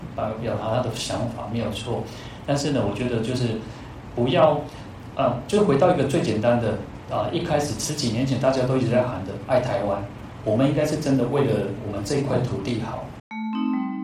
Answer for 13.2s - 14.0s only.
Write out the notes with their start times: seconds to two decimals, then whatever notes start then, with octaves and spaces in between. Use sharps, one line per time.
13.31 A3
13.53 C4 D#4
13.73 G3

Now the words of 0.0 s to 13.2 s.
表表达他的想法没有错，但是呢，我觉得就是不要啊，就回到一个最简单的。啊，一开始十几年前大家都一直在喊的爱台湾，我们应该是真的为了我们这一块土地好，